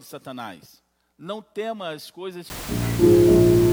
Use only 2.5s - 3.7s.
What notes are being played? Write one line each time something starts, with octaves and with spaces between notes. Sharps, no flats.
A#1
G#2 F3 G#3
A#1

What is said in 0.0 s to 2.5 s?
de Satanás. Não tema as coisas